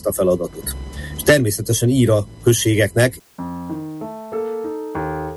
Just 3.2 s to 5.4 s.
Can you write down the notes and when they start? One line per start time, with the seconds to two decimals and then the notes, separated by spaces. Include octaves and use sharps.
3.38 F2
3.69 D#3
4.01 A3
4.32 A#3 A4
4.64 D#4
4.95 D#2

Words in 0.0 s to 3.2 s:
a feladatot természetesen ír a községeknek